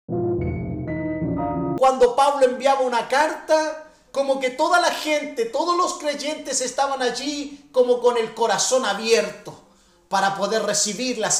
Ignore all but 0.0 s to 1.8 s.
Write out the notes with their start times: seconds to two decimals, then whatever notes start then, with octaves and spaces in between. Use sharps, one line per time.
0.08 G#2 B2 F3 B3 E4 F4
0.38 F1 B1 C#7
0.86 E3 D#4 B6
1.21 A#1 E2 D3 C#4 F#4 D5
1.37 D5 F5 A#5 D#6
1.52 C#3 F3 E4